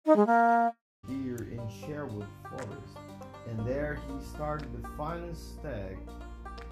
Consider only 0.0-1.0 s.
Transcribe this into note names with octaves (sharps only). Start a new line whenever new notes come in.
D#4
G#3
A#3